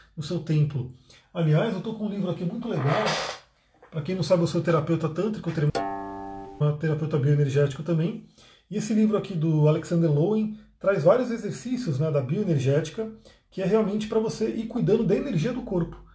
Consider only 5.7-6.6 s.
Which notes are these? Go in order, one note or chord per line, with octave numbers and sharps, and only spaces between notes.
G2